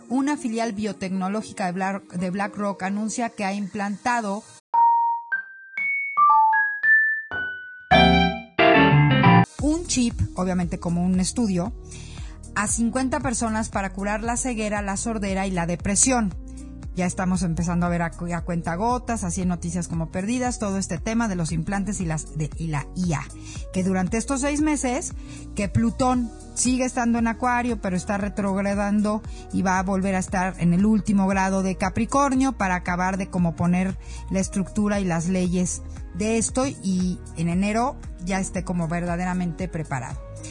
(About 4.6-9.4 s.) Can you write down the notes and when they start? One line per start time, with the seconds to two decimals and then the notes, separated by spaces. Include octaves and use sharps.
4.74 A#5
5.32 G6
5.77 C#7
6.17 D6
6.30 A5
6.53 G#6
6.83 A6
7.31 F#6
7.91 D2 F3 A#3 C4 G4 E5 F#5 G5
8.59 E4 G4 A#4 E5 F5
8.74 D#2 G3 C#4 A4
8.91 D2 D3
9.10 C#2 C4
9.23 A#2 D3 F3 G4 G5 B5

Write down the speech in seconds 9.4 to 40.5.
un chip, obviamente como un estudio, a 50 personas para curar la ceguera, la sordera y la depresión. Ya estamos empezando a ver a, a cuentagotas, así en noticias como perdidas, todo este tema de los implantes y, las, de, y la IA. Que durante estos seis meses, que Plutón sigue estando en Acuario, pero está retrogradando y va a volver a estar en el último grado de Capricornio para acabar de como poner la estructura y las leyes de esto y en enero ya esté como verdaderamente preparado.